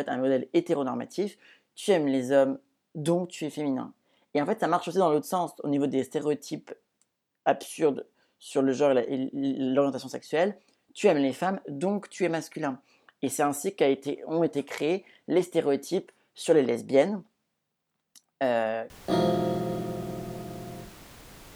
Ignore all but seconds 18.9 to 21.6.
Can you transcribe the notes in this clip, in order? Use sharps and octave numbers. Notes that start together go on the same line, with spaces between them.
B1 G#2 E3 F3 A#4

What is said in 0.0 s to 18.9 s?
un modèle hétéronormatif. Tu aimes les hommes, donc tu es féminin. Et en fait, ça marche aussi dans l'autre sens, au niveau des stéréotypes absurdes sur le genre et l'orientation sexuelle, tu aimes les femmes, donc tu es masculin. Et c'est ainsi qu'ont été, été créés les stéréotypes sur les lesbiennes, euh,